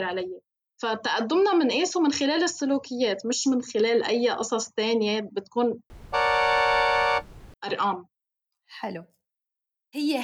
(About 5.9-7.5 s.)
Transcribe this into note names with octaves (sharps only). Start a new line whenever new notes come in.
A#4 C#5 D5 F#5 A5 D6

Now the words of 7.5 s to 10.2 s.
أرقام. حلو. هي